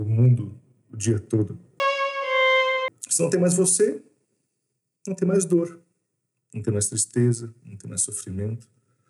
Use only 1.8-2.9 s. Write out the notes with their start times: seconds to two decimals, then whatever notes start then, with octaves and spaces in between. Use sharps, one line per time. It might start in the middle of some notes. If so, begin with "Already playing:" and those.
Already playing: C#5
2.25 C5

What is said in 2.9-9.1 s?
Se não tem mais você, não tem mais dor, não tem mais tristeza, não tem mais sofrimento.